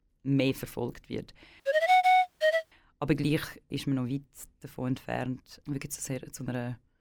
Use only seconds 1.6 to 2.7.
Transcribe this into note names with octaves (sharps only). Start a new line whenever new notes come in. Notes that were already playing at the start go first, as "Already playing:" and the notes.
C#5
D#5
E5
F#5
F#5
D#5
E5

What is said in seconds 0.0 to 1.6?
mehr verfolgt wird.